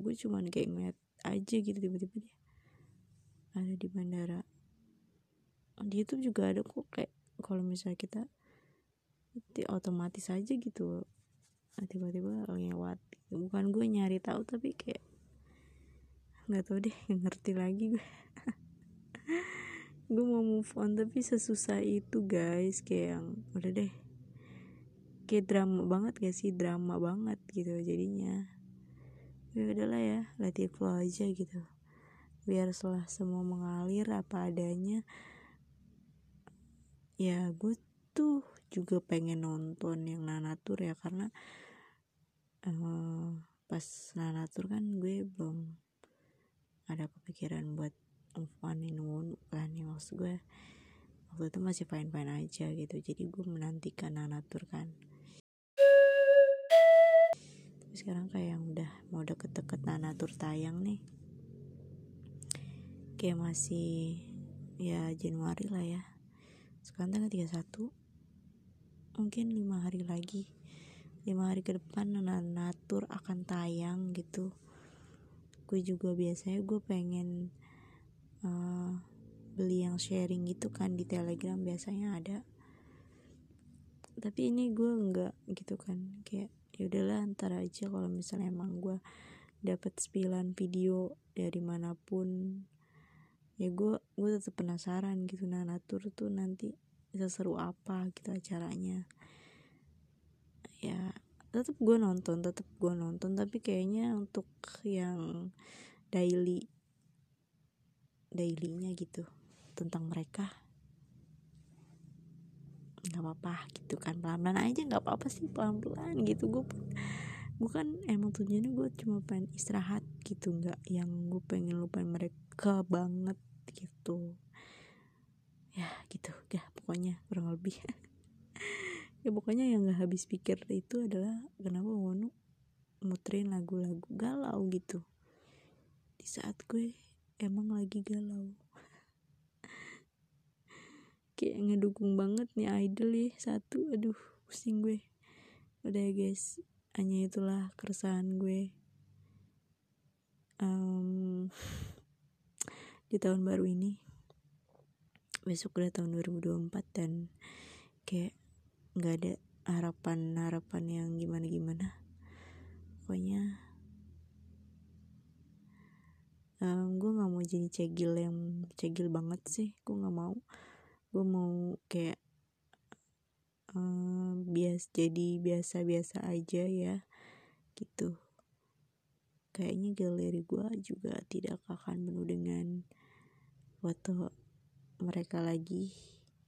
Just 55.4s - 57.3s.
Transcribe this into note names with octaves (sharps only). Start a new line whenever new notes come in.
C#5
E5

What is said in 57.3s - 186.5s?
Tapi sekarang kayak yang udah mau deket-deket Nanatur tayang nih kayak masih ya Januari lah ya. Sekarang tanggal 31 mungkin lima hari lagi. Lima hari ke depan Nanatur akan tayang gitu. Gue juga biasanya gue pengen uh, beli yang sharing gitu kan di telegram biasanya ada. Tapi ini gue enggak gitu kan kayak ya udahlah antara aja kalau misalnya emang gue dapat spilan video dari mana pun ya gue gue tetap penasaran gitu. Nah natur tuh nanti seru apa gitu acaranya. Ya tetap gue nonton tetap gue nonton tapi kayaknya untuk yang daily dailynya gitu tentang mereka nggak apa-apa gitu kan. Pelan-pelan aja nggak apa-apa sih pelan-pelan gitu. Gue bukan emang tujuannya gue cuma pengen istirahat gitu nggak yang gue pengen lupain mereka banget gitu. Ya gitu. Ya pokoknya kurang lebih. Ya pokoknya yang nggak habis pikir itu adalah kenapa Wonu muterin lagu-lagu galau gitu. Di saat gue emang lagi galau. Kayak ngedukung banget nih idol ya satu. Aduh pusing gue. Udah ya guys. Hanya itulah keresahan gue. Um, di tahun baru ini besok udah tahun 2024 dan kayak nggak ada harapan-harapan yang gimana-gimana. Pokoknya um, gue nggak mau jadi cegil yang cegil banget sih. Gue nggak mau. Gue mau kayak um, bias jadi biasa-biasa aja ya gitu. Kayaknya galeri gue juga tidak akan penuh dengan foto mereka lagi.